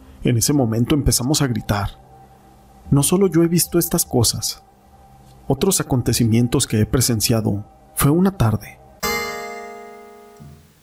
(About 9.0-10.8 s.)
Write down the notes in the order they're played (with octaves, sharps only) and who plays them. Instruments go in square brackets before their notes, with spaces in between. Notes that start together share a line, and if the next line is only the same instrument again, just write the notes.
[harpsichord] G#3 A#3 D5 F5 C6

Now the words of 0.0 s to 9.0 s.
En ese momento empezamos a gritar. No solo yo he visto estas cosas, otros acontecimientos que he presenciado fue una tarde,